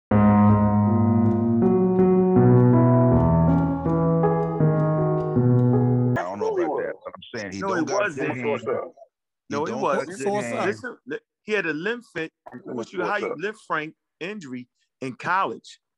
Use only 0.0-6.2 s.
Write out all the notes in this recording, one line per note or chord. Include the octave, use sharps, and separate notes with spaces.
G#2
G#2
A#2
A#2
F#3
F#3
B2
E4
E2
C#4
E3
G#4
D#3
F#4
B2
G#4